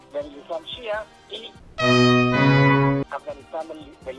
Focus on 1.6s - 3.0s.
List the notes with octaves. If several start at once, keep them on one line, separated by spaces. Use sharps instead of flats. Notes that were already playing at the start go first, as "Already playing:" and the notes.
B2 D#5
C#3 B4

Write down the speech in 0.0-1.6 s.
del Islam Shia y